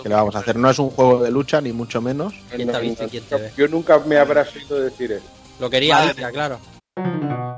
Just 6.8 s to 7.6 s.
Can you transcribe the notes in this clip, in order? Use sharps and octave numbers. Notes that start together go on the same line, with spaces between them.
F#3
F3
D#3
D3
B2